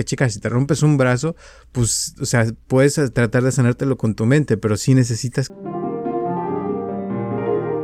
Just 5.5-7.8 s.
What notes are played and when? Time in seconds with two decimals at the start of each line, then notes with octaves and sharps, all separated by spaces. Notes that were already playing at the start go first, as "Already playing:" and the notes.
Already playing: G3
5.63 D#3 F4
5.74 G4
5.83 A#3
6.05 A#3 F4
6.25 F3
6.37 G4
6.46 G2 G#4
6.56 G4
6.68 A#3
6.89 G3
7.10 A#2
7.31 A#3 G#4
7.37 A#4
7.46 F4 G#4
7.52 D#3
7.61 G4 A#4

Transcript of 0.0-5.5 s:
checar. Si te rompes un brazo, pues, o sea, puedes tratar de sanártelo con tu mente, pero sí necesitas